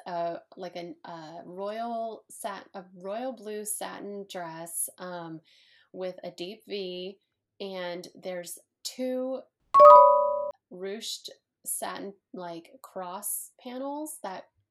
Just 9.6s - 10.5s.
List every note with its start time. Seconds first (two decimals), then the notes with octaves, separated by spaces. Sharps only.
9.74 C#6
9.80 D5
9.85 D#6
9.90 B5
9.95 C#5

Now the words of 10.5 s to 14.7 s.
ruched satin like cross panels that